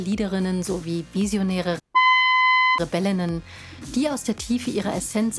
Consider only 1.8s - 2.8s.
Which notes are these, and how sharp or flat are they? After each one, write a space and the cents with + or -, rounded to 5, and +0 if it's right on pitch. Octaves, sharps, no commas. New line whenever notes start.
C6 -45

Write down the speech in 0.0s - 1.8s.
Leaderinnen sowie visionäre